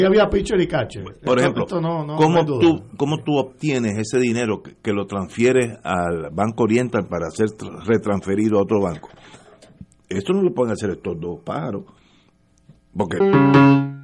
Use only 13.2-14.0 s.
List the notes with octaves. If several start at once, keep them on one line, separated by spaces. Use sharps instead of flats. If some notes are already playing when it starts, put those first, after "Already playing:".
Already playing: G3
C#3
C#3